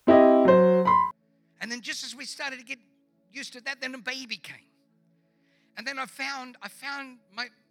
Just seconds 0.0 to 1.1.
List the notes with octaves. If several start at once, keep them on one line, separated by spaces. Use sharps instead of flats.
C4 E4 G4 D#5
F#3 C5
B5 C6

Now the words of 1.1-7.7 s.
And then just as we started to get used to that then a baby came. And then i found i found my